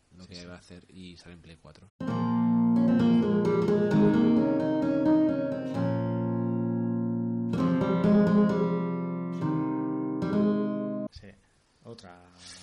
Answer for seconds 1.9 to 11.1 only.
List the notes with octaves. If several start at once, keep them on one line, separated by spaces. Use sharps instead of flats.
C4
A#2 F3 A#3
C#4
C4
A#3
G#3
G3
A#3
G#3
C3 D#3 G#3
A#3
C#4
D#4
C#4
D#4
C#4
C4
A#2 F3 C#4
A#3
C3 F3 C4
G3
G#3
G#3
G3
C3 D#3
G3
G#3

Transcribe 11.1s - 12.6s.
Sí. Otra,